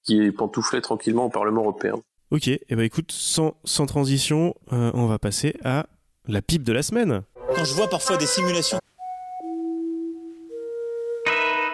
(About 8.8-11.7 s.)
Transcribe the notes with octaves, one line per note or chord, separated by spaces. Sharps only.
F#5
E4
A#4
D#4 B4 E5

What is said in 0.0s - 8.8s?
qui pantouflaient tranquillement au Parlement européen. Ok, et eh ben écoute, sans, sans transition, euh, on va passer à la pipe de la semaine. Quand je vois parfois des simulations